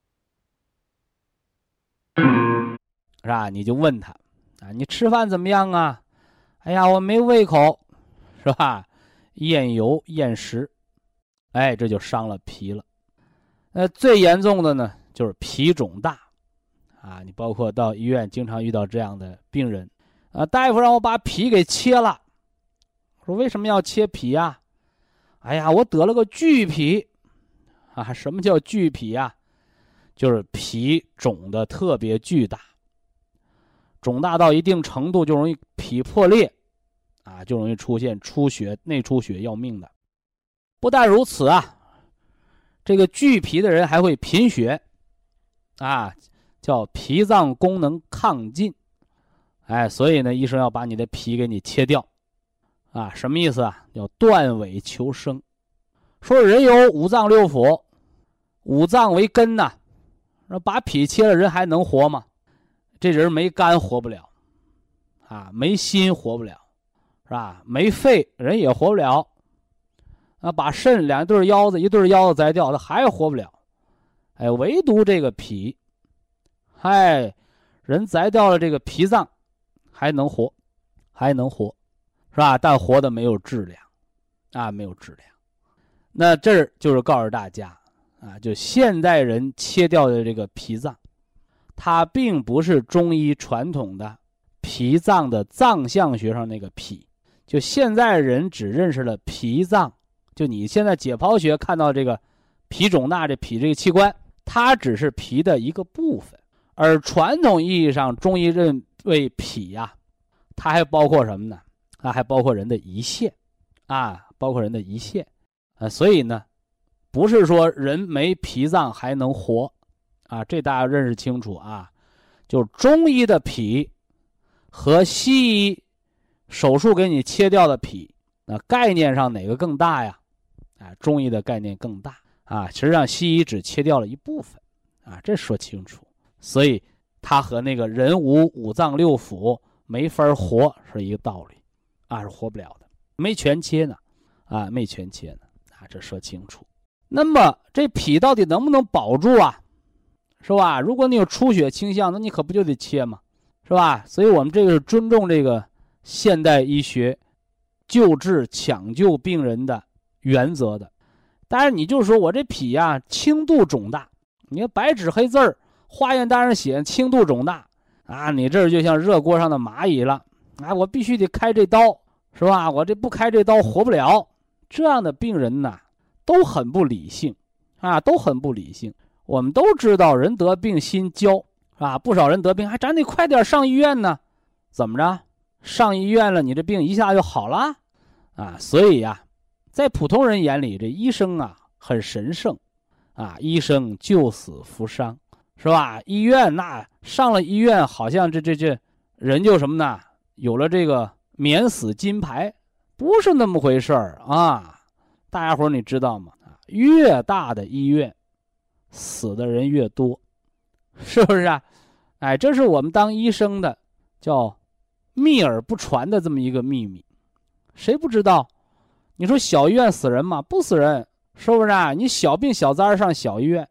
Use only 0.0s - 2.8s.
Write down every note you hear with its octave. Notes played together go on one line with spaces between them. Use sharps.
E3
C3
B2
A#2